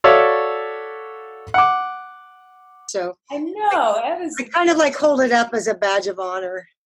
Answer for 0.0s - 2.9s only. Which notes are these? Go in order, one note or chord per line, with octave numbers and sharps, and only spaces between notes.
F#4 A4 C#5 D5 E5 F5
F#5 D6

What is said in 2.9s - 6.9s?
So I know. That is I kind of like hold it up as a badge of honor.